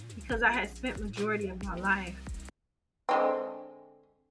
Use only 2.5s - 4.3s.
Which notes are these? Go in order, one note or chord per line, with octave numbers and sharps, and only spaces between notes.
D3 G#3 C4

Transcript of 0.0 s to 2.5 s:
because I had spent majority of my life